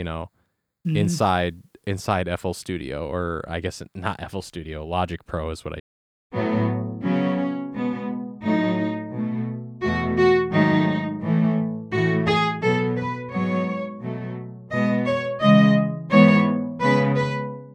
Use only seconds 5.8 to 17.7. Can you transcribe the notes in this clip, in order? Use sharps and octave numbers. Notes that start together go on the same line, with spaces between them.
A2 F#3 B3
C#3 F#3 B3 C#4
B2 G#3 B3
A2 F#3 A3 D#4
B2 A3
E2 B2 A3 F#4
F#4
G#2 D#3 F#3 A3 D#4
A2 E3 A3
A2 E3 A3 F#4
G#4
B2 F#3 B3 A4
B4
G#2 F#3 B3 C#5
B2 F#3 A3
B2 G#3 B3 D#5
C#5
C#3 E3 G#3 D#5
G#2 E3 G#3 B3 C#5
C#3 G#3 B3 B4
B4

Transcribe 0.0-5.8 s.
know? Mhm. inside inside FL Studio or I guess not FL Studio, Logic Pro is what I